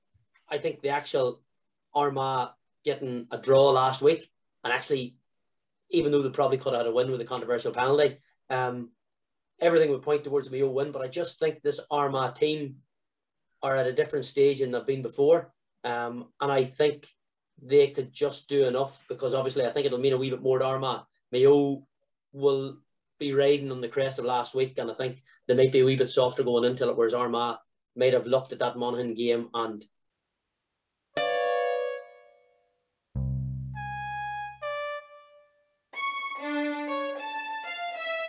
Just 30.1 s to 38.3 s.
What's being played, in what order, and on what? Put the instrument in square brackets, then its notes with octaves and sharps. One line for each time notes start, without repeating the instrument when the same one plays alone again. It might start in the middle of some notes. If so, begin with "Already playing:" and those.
[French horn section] B4 [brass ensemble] C#5 [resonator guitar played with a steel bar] D5 [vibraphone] F5
[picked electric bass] C2
[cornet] G#5
D5
[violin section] C#6
D4
C#5
A5
F5
E5